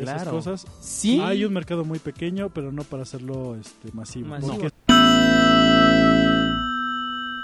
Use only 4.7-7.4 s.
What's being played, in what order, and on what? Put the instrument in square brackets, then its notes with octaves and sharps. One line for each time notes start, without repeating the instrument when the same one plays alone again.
[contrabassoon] A1 [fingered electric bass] B3 [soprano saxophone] E5 [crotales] E6 G6 F#7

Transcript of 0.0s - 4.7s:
claro. cosas? Sí. Hay un mercado muy pequeño, pero no para hacerlo este, masivo, Masivo, porque no.